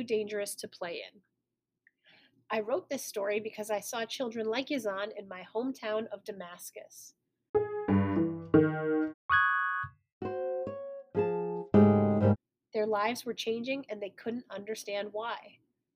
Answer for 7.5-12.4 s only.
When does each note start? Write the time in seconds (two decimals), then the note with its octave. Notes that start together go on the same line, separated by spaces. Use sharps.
7.55 G#4
7.88 G2
8.16 E3
8.54 D#3
9.30 C#6 D#6 F#6 G#6
10.22 F#4 C5
10.67 C#5
11.15 F3 G#4 A5
11.74 G#2 C#3 G#3 A3 F#4 G4
12.21 G#2 C#3 F3 G3 A#3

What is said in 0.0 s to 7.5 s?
dangerous to play in. I wrote this story because I saw children like Yazan in my hometown of Damascus.